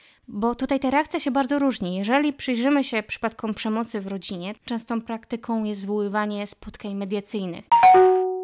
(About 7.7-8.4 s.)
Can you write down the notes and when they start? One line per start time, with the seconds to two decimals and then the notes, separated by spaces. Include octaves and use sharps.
7.72 A#5
7.83 F#5
7.94 F#4